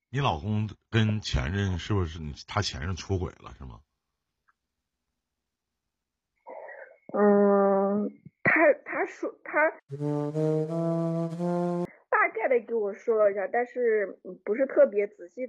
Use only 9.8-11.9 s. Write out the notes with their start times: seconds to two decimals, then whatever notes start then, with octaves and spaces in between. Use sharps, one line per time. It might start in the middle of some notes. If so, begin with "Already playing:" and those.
9.90 C#3
9.98 D3
10.33 D#3
10.67 E3
11.30 E3
11.37 F3